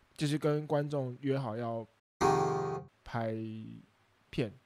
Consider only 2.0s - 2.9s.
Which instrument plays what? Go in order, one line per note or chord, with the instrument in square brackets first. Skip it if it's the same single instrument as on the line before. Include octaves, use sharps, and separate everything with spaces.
[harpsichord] F2 G#2 C3 D#3 A3 A#3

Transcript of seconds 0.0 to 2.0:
就是跟观众约好要